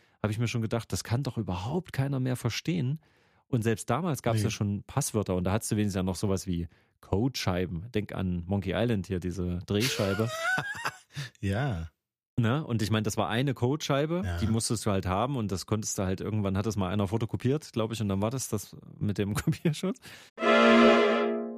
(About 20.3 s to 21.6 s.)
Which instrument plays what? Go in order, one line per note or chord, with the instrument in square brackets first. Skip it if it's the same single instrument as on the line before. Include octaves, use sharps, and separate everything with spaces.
[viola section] A#3 F4 G#4 C5 D5 E5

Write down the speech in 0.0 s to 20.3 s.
habe ich mir schon gedacht, das kann doch überhaupt keiner mehr verstehen. Und selbst damals gab es nee. ja schon Passwörter und da hattest du wenigstens ja noch sowas wie Codescheiben. Denk an Monkey Island hier, diese Drehscheibe. ja. Ne? Und ich meine, das war eine Codescheibe, ja. die musstest du halt haben und das konntest du halt irgendwann hat das mal einer fotokopiert, glaube ich, und dann war das das mit dem Kopierschutz.